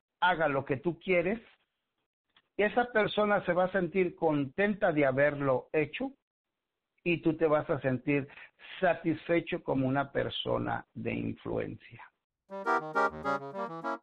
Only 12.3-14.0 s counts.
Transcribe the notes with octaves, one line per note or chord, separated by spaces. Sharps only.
G3
B3 E4 G4 A#4
D#3
G#3 C#4 G4 A#4
D#2
C#3 G3 C#4 G#4
C#3
G3 A#3
E3
A#3 C#4 E4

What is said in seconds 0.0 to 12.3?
haga lo que tú quieres, esa persona se va a sentir contenta de haberlo hecho y tú te vas a sentir satisfecho como una persona de influencia.